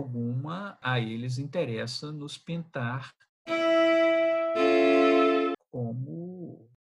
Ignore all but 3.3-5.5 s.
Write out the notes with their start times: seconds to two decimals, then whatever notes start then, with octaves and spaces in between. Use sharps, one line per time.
3.48 E4 E5
4.56 C#4 F4 A4